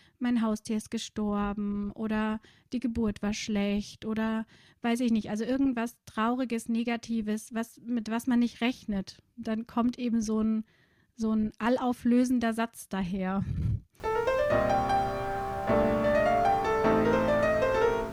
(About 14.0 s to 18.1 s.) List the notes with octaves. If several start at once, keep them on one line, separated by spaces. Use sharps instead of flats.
A4
A#4
C5
D5
C2 A#2 G3 C4 D#5
G5
G5
C2 A#2 A3 D4
D5
D#5
F5
G5
A4
A1 A2 A3 C4 D#4 A4
A#4
C5
D5
D#5
C5
A4
A#4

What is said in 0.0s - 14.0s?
mein Haustier ist gestorben oder die Geburt war schlecht oder weiß ich nicht, also irgendwas Trauriges, Negatives, was, mit was man nicht rechnet. Dann kommt eben so ein, so ein allauflösender Satz daher.